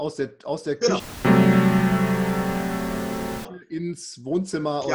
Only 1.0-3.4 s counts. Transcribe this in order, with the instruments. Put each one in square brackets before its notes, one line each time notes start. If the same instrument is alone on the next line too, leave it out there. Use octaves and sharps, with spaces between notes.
[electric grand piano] C3 F#3 G3 A3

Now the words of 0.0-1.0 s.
Aus der, aus der genau.